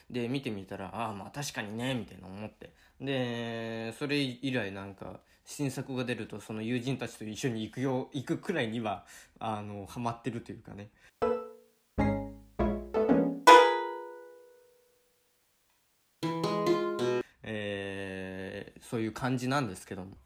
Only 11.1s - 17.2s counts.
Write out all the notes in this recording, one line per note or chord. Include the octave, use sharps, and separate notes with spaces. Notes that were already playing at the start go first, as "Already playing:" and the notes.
A#3 A4 B4 E6
G#1 G#3 C#4 A#5 C7
A#1 G#3 E4 F4 C#5
A3 B3 A4
F3 G#3 A#3 B3 C#4 D4
F4 G#4 A#4 B4
E3
G#3
F4
B2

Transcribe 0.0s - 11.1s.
で、見てみたら、ああ、まあ確かにね、みたいな思って。で、それ以来なんか、新作が出るとその友人たちと一緒に行くよ、行くくらいには、あの、ハマってるというかね。